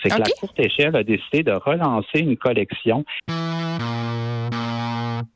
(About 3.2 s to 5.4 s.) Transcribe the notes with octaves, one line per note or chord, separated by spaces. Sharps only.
E3
A#2
A#2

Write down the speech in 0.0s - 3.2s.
C'est que la courte échelle a décidé de relancer une collection